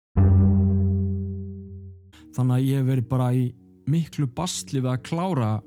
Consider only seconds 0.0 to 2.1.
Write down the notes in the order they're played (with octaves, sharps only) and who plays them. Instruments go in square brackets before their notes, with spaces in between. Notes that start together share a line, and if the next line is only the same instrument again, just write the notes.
[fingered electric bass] F#2 G3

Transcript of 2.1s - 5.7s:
Þannig að ég hef verið bara í miklu bastli við að klára